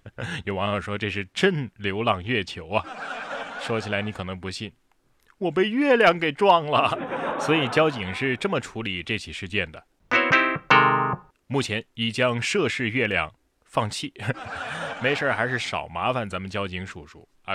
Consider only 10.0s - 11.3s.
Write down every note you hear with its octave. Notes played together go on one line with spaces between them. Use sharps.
B3 C4 E4 F#4 C5 C#5
C4 D#4 E4 G4 C5
C3 D#3 G#3 A4 A#4